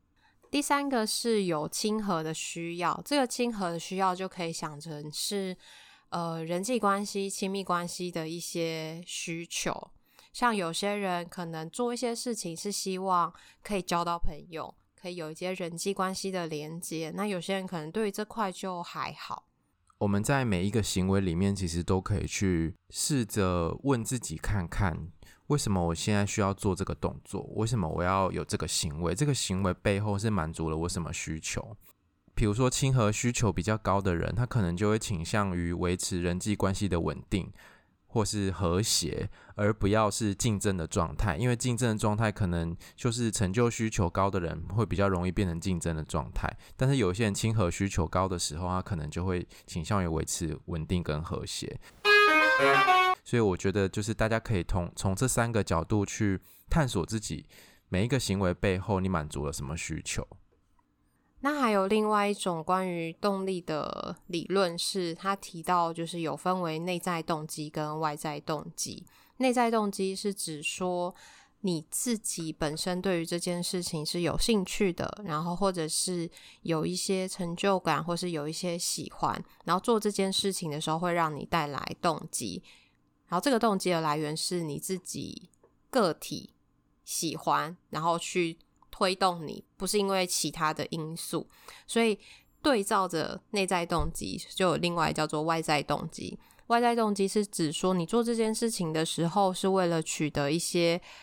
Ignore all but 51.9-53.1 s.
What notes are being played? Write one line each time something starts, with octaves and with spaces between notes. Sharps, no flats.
G#4
D#4
C5
C#3
G4
F#4